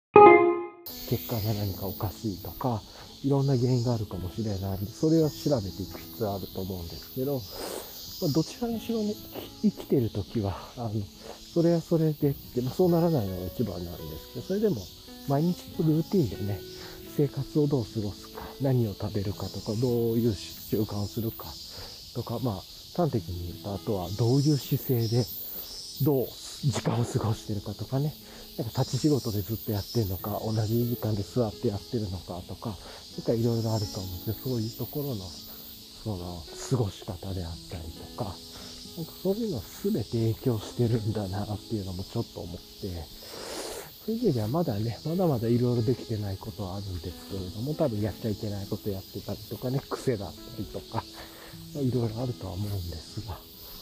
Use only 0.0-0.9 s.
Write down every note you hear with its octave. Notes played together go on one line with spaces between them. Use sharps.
G#4
F4